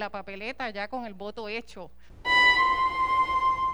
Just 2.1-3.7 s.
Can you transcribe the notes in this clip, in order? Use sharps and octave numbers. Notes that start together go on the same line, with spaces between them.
B5
C6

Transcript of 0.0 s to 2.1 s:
la papeleta ya con el voto hecho.